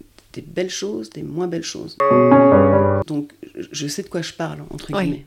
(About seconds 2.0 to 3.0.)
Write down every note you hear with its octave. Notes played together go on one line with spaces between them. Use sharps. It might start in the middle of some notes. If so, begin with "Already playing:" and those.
Already playing: C#3
B2
C#4
G2
G3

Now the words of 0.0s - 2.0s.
Des belles choses, des moins belles choses.